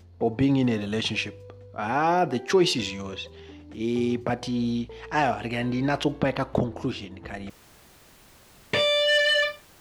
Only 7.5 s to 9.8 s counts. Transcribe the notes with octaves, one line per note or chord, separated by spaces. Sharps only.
D5